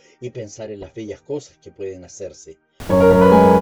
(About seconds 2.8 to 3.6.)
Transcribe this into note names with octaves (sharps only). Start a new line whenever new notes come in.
F#2 C#5
A#4
F#2 A#4
B4
G#3 G#5